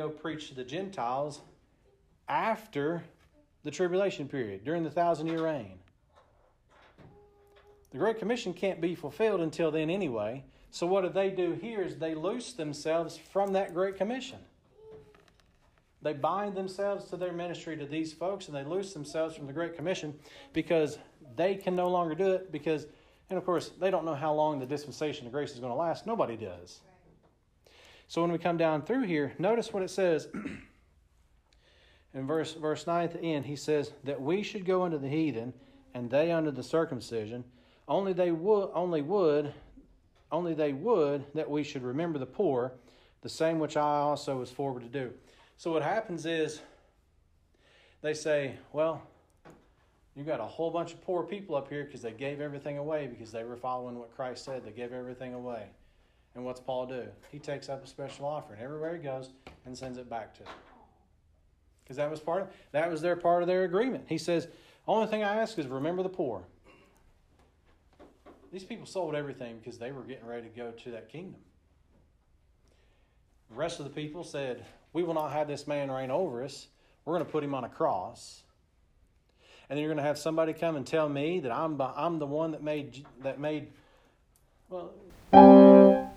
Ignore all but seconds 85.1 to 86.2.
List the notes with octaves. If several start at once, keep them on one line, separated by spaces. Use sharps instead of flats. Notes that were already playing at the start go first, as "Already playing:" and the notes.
G3 C4 G5 G#5